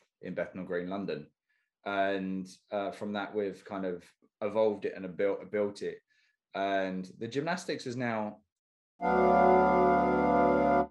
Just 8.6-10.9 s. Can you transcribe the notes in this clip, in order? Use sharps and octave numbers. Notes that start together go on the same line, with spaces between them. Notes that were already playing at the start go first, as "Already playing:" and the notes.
D2 F#3 B3 D4 F5